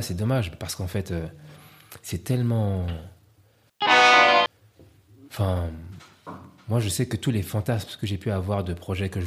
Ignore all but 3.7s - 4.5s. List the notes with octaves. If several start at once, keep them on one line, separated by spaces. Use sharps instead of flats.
G#4
B3 D#4 F#4
D4 F4
F4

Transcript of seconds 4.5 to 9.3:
Enfin, moi, je sais que tous les fantasmes que j'ai pu avoir de projets que je